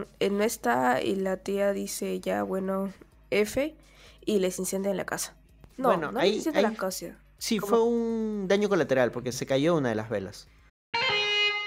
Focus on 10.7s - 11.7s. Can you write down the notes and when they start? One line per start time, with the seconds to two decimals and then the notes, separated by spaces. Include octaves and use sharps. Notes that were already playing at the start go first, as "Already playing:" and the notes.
10.95 A#4
11.02 C5
11.10 G#4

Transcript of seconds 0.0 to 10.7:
él no está y la tía dice ya, bueno, F, y les incendia en la casa. No, bueno, no ahí, les incendia ahí, la casa. Sí, fue un daño colateral porque se cayó una de las velas.